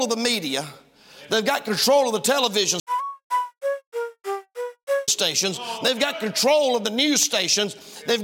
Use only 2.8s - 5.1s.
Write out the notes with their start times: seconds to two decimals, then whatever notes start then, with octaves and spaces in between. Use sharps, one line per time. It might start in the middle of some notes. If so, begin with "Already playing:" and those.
2.89 B5
2.99 C#6
3.31 B5
3.63 C#5
3.94 A#4
4.25 G4
4.56 B4
4.88 C#5